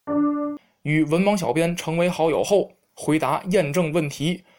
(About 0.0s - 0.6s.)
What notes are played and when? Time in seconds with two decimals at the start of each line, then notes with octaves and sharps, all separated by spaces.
0.07 D4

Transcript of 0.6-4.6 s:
与文盲小编成为好友后，回答验证问题，